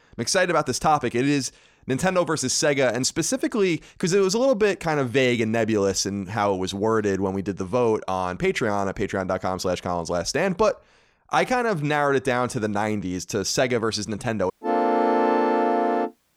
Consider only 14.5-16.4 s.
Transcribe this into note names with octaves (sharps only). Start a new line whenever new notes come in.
A#3 C4 D4 F4 A4 A5